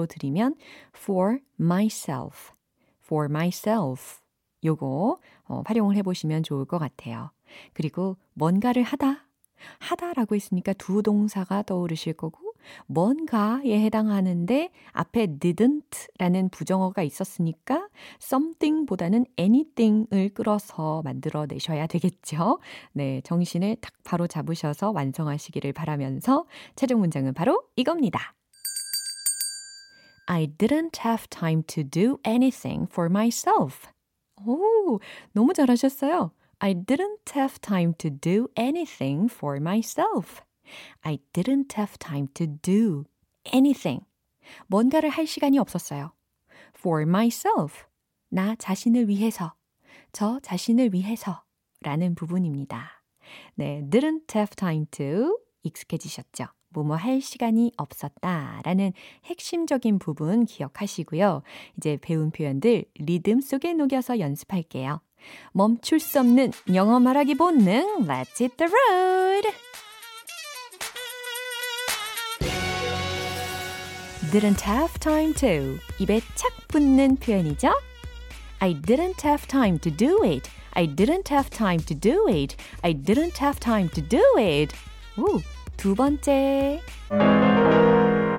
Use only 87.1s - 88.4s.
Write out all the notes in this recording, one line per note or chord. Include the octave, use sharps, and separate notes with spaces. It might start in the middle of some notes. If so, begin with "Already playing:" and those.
Already playing: G#2 D5
E3 G#3 C4 C#5
G#2 C5
A#4
E3 G#3 C4
A#4